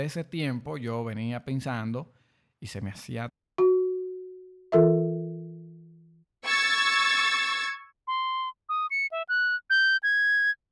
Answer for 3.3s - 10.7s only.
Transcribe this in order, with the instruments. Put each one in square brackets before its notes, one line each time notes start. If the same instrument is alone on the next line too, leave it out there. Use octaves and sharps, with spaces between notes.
[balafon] F#4
E3 F4 A4 A#4 E5
[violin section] C#6 E6 G#6 A6
[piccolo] C6
D#6
C#7
E5
F#6
G6
G#6